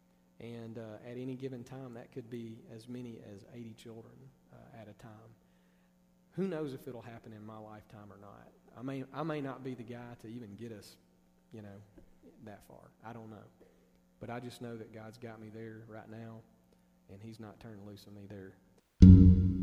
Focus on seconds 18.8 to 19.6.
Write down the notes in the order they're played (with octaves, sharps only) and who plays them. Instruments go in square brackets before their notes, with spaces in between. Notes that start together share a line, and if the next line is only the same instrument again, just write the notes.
[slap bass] F#2